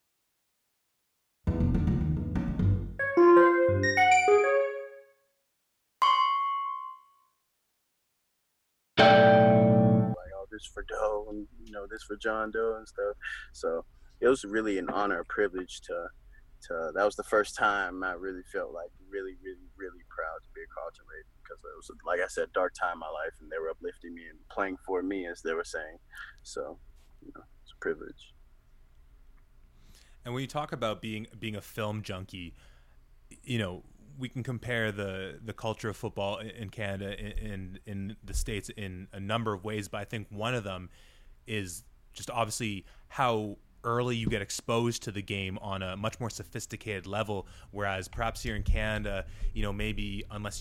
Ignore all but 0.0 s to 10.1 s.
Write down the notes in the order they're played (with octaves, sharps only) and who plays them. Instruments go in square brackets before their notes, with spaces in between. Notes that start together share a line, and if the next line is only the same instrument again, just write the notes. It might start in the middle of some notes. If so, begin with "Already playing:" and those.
[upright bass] E2
E1
D3
C#2
D#2
G1
C#4
G#3
G1
[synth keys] C#5
F4
C5
G2
A#6
F#5
D7
G#4
C#5
[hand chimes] C6 C#6
[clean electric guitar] B1 A2 A4 D5 E5 G5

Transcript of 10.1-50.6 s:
like, "Oh, this for Doe and you know this for John Doe and stuff." So it was really an honor, a privilege to to that was the first time I really felt like really, really, really proud to be a Carleton Raven because it was like I said, dark time in my life, and they were uplifting me and playing for me as they were saying. So, you know, it's a privilege. And when you talk about being being a film junkie, you know, we can compare the the culture of football in- Canada in in the states in a number of ways, but I think one of them is just obviously how early you get exposed to the game on a much more sophisticated level whereas perhaps here in canada you know maybe unless